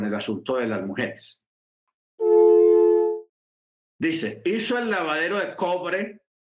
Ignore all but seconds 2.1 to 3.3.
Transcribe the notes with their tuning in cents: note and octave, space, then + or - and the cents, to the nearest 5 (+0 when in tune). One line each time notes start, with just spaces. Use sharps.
F4 +0 A4 -30